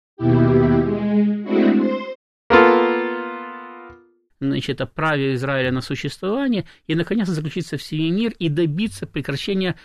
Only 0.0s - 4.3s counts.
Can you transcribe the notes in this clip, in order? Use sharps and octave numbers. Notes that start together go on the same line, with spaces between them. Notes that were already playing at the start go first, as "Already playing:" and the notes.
D#2 B2 E4 G4
G#3
G#3 A3 C4 D4 E4 F#4
C5 C6
A#3 B3 F4 A4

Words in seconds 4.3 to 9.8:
значит, о праве Израиля на существование, и, наконец, заключить со всеми мир и добиться прекращения